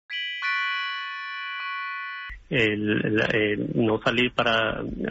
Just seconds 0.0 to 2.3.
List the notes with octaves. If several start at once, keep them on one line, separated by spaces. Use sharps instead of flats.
G#6 B6 D7 D#7 F#7 G7
C#6 F#6 A6 B6 D7
C#6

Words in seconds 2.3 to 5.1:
el, el, el no salir para